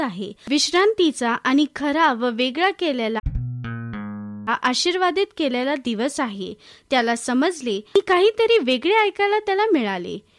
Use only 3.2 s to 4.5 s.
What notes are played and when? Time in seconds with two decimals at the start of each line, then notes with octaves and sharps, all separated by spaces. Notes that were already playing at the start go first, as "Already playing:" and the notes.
3.26 C#3
3.35 B2
3.64 A#2
3.93 G#2